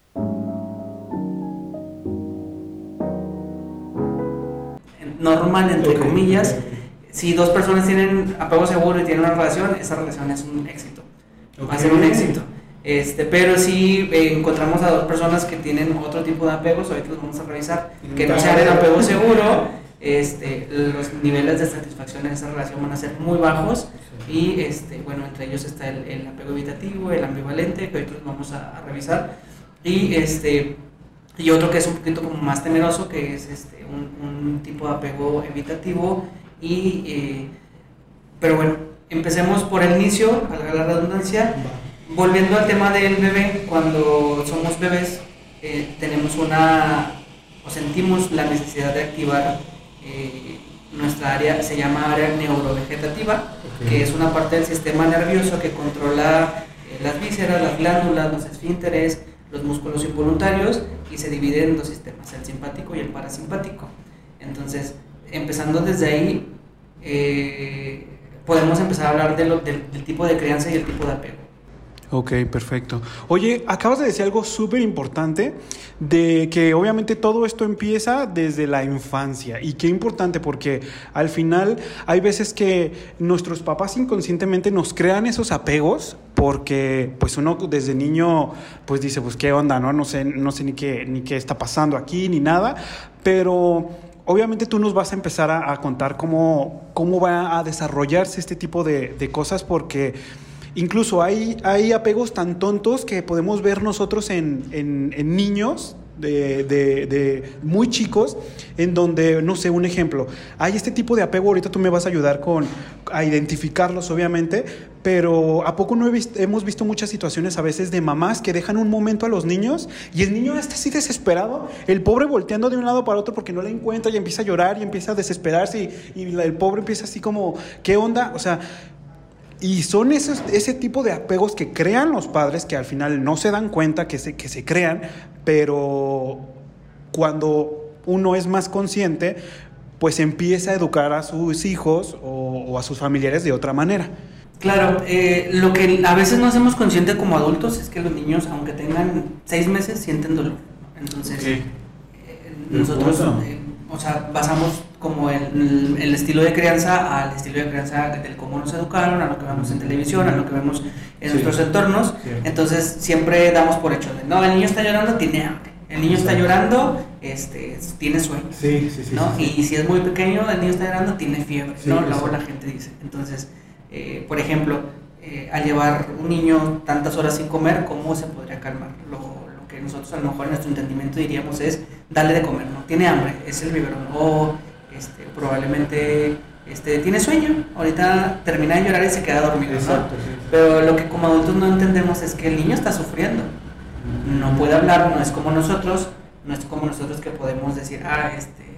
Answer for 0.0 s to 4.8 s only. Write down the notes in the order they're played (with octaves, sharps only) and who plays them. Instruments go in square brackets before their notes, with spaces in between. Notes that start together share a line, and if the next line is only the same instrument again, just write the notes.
[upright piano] A1 G#2 F#3 C#4 E5
E5
E5
F#1 F#2 D#3 F#3 C#4 A5
G#5
D#5
G#1 F#2 D#3
E2 D#3 F#3 B3 D#4 D#5
C#2 C#3 E3 B3
B4
B4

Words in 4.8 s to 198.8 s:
normal, entre okay. comillas, si dos personas tienen apego seguro y tienen una relación, esa relación es un éxito. Okay. Va a ser un éxito. Este, pero si eh, encontramos a dos personas que tienen otro tipo de apegos, ahorita los vamos a revisar, que no sean el apego seguro, este, los niveles de satisfacción en esa relación van a ser muy bajos y este, bueno, entre ellos está el, el apego evitativo, el ambivalente, que ahorita vamos a, a, revisar, y, este, y otro que es un poquito como más temeroso, que es este, un, un tipo de apego evitativo, y, eh, pero bueno, empecemos por el inicio, valga la redundancia, volviendo al tema del bebé, cuando somos bebés eh, tenemos una, o sentimos la necesidad de activar eh, nuestra área se llama área neurovegetativa, okay. que es una parte del sistema nervioso que controla eh, las vísceras, las glándulas, los esfínteres, los músculos involuntarios y se divide en dos sistemas, el simpático y el parasimpático. Entonces, empezando desde ahí, eh, podemos empezar a hablar de lo, del, del tipo de crianza y el tipo de apego. Ok, perfecto. Oye, acabas de decir algo súper importante, de que obviamente todo esto empieza desde la infancia. Y qué importante, porque al final hay veces que nuestros papás inconscientemente nos crean esos apegos, porque pues uno desde niño pues dice, pues qué onda, ¿no? No sé, no sé ni, qué, ni qué está pasando aquí, ni nada, pero obviamente tú nos vas a empezar a, a contar cómo, cómo va a desarrollarse este tipo de, de cosas, porque Incluso hay, hay apegos tan tontos que podemos ver nosotros en, en, niños de, de, muy chicos, en donde, no sé, un ejemplo, hay este tipo de apego, ahorita tú me vas a ayudar con, a identificarlos, obviamente, pero ¿a poco no hemos visto muchas situaciones a veces de mamás que dejan un momento a los niños y el niño está así desesperado, el pobre volteando de un lado para otro porque no la encuentra y empieza a llorar y empieza a desesperarse y el pobre empieza así como, ¿qué onda? O sea, y son esos, ese tipo de apegos que crean los padres que al final no se dan cuenta que se, que se crean, pero cuando uno es más consciente, pues empieza a educar a sus hijos o, o a sus familiares de otra manera. Claro, eh, lo que a veces no hacemos consciente como adultos es que los niños, aunque tengan seis meses, sienten dolor. Entonces, eh, nosotros, eh, o sea, basamos como el, el, estilo de crianza al estilo de crianza del cómo nos educaron, a lo que vemos en televisión, a lo que vemos en sí. nuestros entornos. Sí. Entonces, siempre damos por hecho de, no, el niño está llorando, tiene hambre. El niño está llorando, este, tiene sueño. Sí, sí, sí, ¿no? Y si es muy pequeño, el niño está llorando, tiene fiebre. ¿no? Luego la gente dice. Entonces, eh, por ejemplo, eh, al llevar un niño tantas horas sin comer, ¿cómo se podría calmar? Lo, lo, que nosotros a lo mejor en nuestro entendimiento diríamos es darle de comer, ¿no? Tiene hambre, es el biberón. O este, probablemente este, tiene sueño, ahorita termina de llorar y se queda dormido. Exacto, ¿no? sí. Pero lo que como adultos no entendemos es que el niño está sufriendo. No puede hablar, no es como nosotros, no es como nosotros que podemos decir, ah, este,